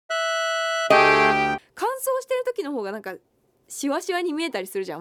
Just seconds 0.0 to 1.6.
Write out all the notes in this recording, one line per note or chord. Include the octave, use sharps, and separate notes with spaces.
E5 F#6
D2 A3 G4 G#4 D#5 G5